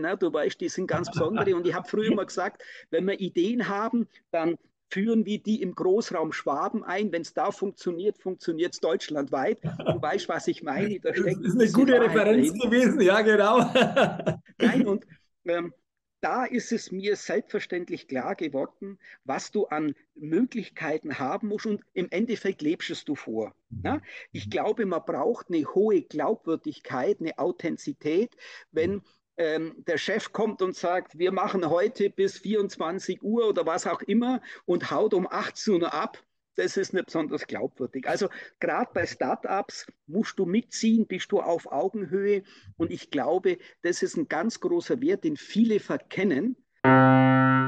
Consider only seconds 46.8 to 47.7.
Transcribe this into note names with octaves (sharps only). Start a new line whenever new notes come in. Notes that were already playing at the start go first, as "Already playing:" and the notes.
C3